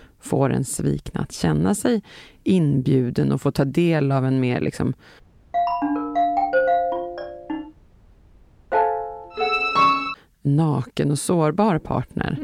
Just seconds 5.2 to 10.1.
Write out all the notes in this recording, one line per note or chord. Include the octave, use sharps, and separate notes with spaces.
F5
B5
D4
A#4
F5
G5
C5
F5
F4
D5
D#4
F4 A4 C5 F5 G#5 A5
G#4 A4 F#5 E6
C#4 C#6